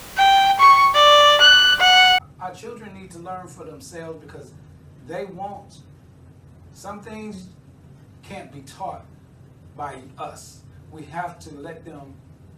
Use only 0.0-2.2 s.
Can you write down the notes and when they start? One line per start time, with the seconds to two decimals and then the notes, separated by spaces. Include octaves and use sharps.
0.18 G5
0.59 C#6
0.94 D5
1.41 F#6
1.80 F#5